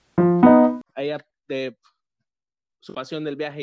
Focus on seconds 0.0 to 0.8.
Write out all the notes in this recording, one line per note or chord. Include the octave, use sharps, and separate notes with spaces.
F3
B3 D#4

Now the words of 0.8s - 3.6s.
ella de su pasión del viaje